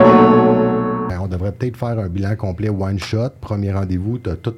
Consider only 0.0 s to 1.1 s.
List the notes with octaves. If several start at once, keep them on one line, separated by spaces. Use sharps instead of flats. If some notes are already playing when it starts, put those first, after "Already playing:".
Already playing: B1 A#2 F#3 A3 C#5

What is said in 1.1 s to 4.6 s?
Ben, on devrait peut-être faire un bilan complet one shot, premier rendez-vous, tu as toutes